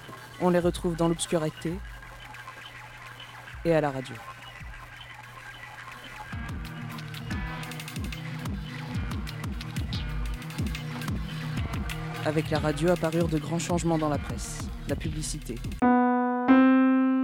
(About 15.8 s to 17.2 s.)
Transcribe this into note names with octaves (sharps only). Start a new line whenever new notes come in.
B3
C4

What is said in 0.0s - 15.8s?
on les retrouve dans l'obscurité, et à la radio. Avec la radio apparurent de grands changements dans la presse, la publicité,